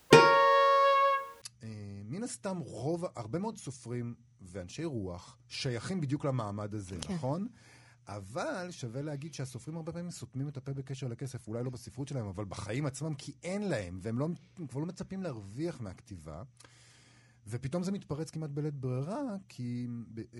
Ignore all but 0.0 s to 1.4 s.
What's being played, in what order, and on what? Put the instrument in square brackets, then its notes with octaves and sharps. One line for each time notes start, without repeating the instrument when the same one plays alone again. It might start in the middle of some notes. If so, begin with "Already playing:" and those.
[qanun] A#4 [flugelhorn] C#5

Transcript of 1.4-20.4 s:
אה, מן הסתם רוב, הרבה מאוד סופרים ואנשי רוח שייכים בדיוק למעמד הזה, כן. נכון? אבל שווה להגיד שהסופרים הרבה פעמים סותמים את הפה בקשר לכסף, אולי לא בספרות שלהם, אבל בחיים עצמם, כי אין להם, והם לא, כבר לא מצפים להרוויח מהכתיבה. ופתאום זה מתפרץ כמעט בלית ברירה, כי ב-